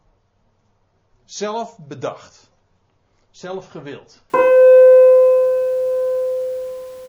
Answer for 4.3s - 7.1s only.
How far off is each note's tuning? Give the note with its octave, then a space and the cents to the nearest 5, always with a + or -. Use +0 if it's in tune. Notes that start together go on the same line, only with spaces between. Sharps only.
C5 -35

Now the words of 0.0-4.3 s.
Zelf bedacht. Zelf gewild.